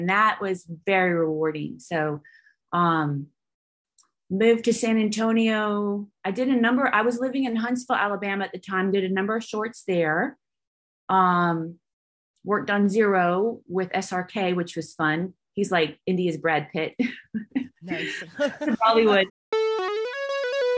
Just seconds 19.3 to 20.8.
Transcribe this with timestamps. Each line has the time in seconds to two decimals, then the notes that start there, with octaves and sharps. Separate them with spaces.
19.52 A4
19.79 F#4
19.88 G#4
19.96 A4
20.05 B4
20.13 C#5
20.29 C#5
20.44 B4
20.52 C#5
20.61 B4